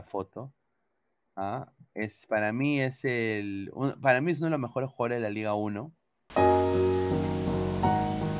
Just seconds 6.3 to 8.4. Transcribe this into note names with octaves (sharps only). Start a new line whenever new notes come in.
F#2 F#3 A#3 D#5 G#5
F#2 F#3 A#3
F#1 F#2 D#3 A#3
F#1 F#2 D#3 A#3
G#1 G#2 D#3 F#5 A#5
D#3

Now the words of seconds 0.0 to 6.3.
foto. Ah, es, para mí es el. Para mí es uno de los mejores jugadores de la Liga 1,